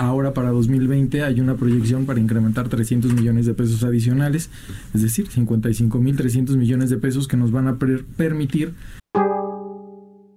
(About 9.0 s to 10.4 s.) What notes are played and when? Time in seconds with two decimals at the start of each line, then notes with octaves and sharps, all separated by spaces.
9.15 G3 G4 G#4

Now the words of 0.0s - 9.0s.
Ahora para 2020 hay una proyección para incrementar 300 millones de pesos adicionales, es decir, 55 mil 300 millones de pesos que nos van a per- permitir